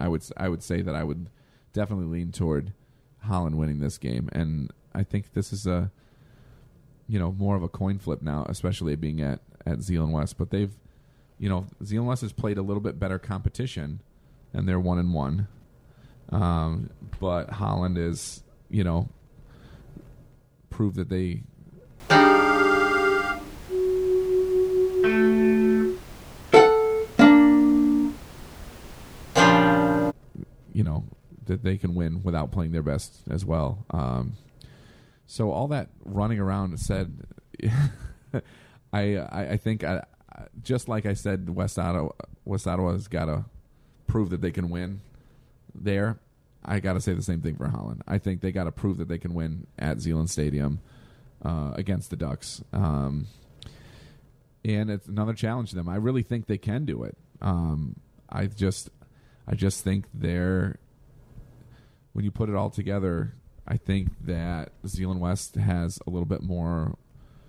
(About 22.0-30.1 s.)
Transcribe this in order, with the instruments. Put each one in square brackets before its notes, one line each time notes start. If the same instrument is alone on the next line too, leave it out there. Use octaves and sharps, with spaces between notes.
[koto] G3 D4 D#4 [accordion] G4 F5 [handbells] G#4 [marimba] G5
[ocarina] F#4
[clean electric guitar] A3
[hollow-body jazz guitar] A4 F#5
A#3 D4
[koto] A#2 C#3 F3 G3 D4 F4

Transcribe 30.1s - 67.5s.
you know, that they can win without playing their best as well. Um, so all that running around said, I, I I think I, just like I said, West Ottawa West Ottawa's got to prove that they can win there. I got to say the same thing for Holland. I think they got to prove that they can win at Zeeland Stadium uh, against the Ducks. Um, and it's another challenge to them. I really think they can do it. Um, I just, I just think they're when you put it all together. I think that Zeeland West has a little bit more